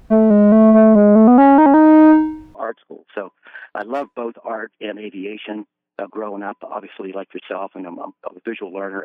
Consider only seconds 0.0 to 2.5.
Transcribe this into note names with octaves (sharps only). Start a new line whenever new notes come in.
A3
G#3
A3
A3
G#3
A3
B3
C#4
D#4
C#4
D#4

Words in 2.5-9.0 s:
art school. So I love both art and aviation. Uh, growing up, obviously, like yourself, and I'm, I'm a visual learner.